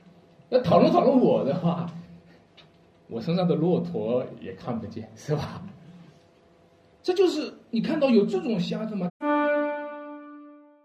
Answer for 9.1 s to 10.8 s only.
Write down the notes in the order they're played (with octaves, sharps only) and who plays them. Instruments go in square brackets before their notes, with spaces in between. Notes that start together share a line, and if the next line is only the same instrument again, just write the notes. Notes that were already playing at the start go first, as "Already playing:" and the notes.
[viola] D4